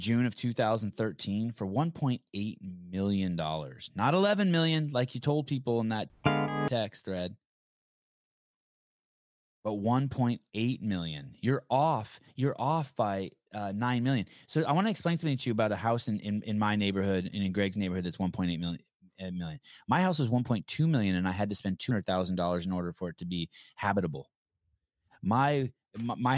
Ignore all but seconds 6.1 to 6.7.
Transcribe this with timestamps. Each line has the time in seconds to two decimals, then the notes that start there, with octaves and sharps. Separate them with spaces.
6.26 D3 G#3 B3 F5
6.48 G#4